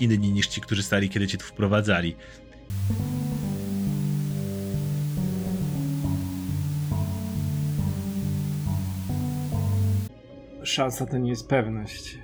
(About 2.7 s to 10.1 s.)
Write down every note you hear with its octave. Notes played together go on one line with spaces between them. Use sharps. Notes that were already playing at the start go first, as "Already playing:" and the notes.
Already playing: G2
A3
D3 B3
A3
G2 G3
D3
G2
D3
G2 F#3
F#3
D3
C#4
F#2 C#4
D3
F#2 A3
D3
F#2 G3
D3
F#2
D3 B3
G2 A3